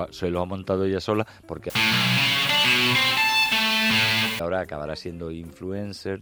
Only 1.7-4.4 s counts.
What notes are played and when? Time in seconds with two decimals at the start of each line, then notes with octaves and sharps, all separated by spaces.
1.77 A2
1.92 B1
2.18 C#3
2.50 D4
2.64 B2
2.95 C4
3.18 A5
3.52 A3
3.91 A2